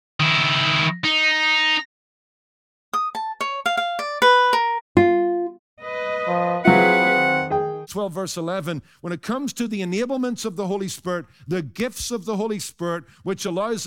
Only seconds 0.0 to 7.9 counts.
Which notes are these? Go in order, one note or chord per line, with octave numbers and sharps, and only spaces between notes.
D#3 E4
D#4
D#6
A5
C#5
F5
F5
D5
B4
A#4
F4
B4 D#5
F3
F#3 C4 E4 F4 G#4 B4 F#5
D#3
G#4 G5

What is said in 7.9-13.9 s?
12, verse 11, when it comes to the enablements of the Holy Spirit, the gifts of the Holy Spirit, which allows